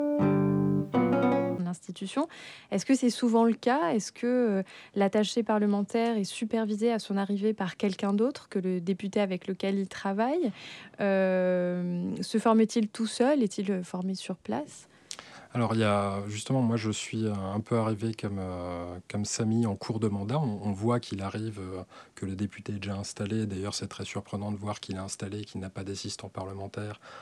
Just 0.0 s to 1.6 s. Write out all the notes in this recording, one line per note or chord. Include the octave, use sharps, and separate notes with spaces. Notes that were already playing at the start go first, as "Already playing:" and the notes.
Already playing: D4
G2 D3 G3
A#2 F#3 B3
C#4
B3
C#4